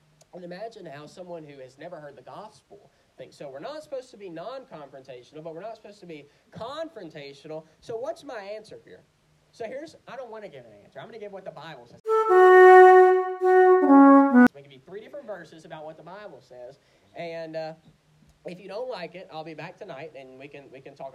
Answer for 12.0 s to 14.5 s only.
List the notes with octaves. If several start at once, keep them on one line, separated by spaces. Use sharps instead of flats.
A4
F#4
F#4
D4
C#4
B3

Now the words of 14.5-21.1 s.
I'm going to give you three different verses about what the Bible says. And uh, if you don't like it, I'll be back tonight and we can, we can talk